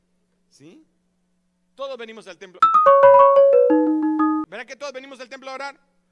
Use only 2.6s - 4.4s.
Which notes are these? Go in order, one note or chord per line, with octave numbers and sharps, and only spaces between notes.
E6
D#6
C#5 C#6
C#5 B5
B5
C#5 C#6
C#5
B4
D#4
D#4
D#4
D#4 D#6